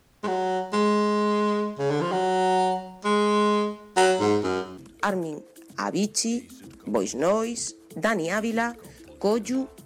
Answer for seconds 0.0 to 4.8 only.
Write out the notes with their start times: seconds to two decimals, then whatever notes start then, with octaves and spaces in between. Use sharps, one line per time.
0.23 G#3
0.27 F#3
0.73 G#3
1.79 C#3
1.91 D3
2.01 F3
2.12 F#3
3.05 G#3
3.97 F#3
4.20 G#2
4.44 F#2